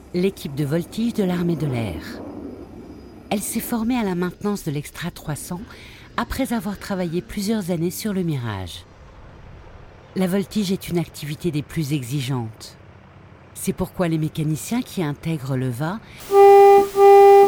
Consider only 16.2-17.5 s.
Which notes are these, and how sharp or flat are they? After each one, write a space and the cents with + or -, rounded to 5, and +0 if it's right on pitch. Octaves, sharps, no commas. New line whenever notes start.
G4 +30
G4 +30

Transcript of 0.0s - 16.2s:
l'équipe de voltige de l'armée de l'air. Elle s'est formée à la maintenance de l'Extra 300 après avoir travaillé plusieurs années sur le Mirage. La voltige est une activité des plus exigeantes. C'est pourquoi les mécaniciens qui intègrent le VA